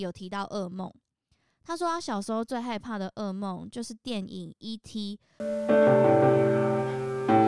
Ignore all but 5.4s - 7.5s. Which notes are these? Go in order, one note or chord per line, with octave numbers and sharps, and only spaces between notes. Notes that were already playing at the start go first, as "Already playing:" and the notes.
Already playing: A3 D4
A3 D4
C3
A2
C3
A2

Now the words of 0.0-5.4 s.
有提到噩梦，他说他小时候最害怕的噩梦就是电影《E.T.》